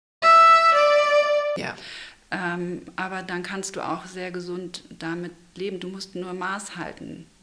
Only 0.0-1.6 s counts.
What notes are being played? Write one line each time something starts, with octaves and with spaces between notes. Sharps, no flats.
E5
D5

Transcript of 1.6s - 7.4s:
Ja. Ähm, aber dann kannst du auch sehr gesund damit leben. Du musst nur Maß halten,